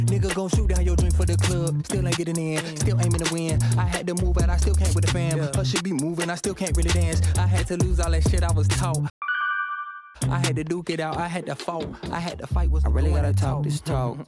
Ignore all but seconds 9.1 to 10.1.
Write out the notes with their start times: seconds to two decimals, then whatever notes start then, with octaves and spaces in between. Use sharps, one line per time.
9.22 D6
9.28 F#6
9.35 G6
9.41 D6